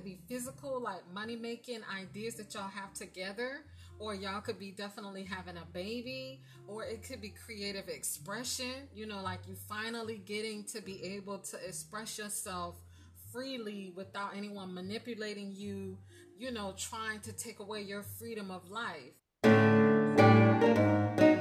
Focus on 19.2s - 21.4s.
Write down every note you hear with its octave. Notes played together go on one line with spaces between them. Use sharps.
A2 D3 A3 C#4 D4
A2 G3 D4 D5 G#5
A#3 D4 A#4
G#2
F#3 D#4